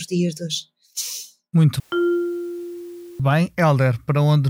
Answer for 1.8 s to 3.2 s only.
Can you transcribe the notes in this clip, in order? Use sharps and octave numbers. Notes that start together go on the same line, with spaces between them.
F4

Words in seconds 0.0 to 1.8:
dias de hoje. Muito